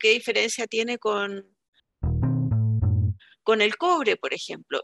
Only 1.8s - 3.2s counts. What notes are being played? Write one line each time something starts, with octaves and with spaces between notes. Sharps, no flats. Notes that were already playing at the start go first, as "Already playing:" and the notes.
D#1
B2 D#3 C4
A2
F#2 A2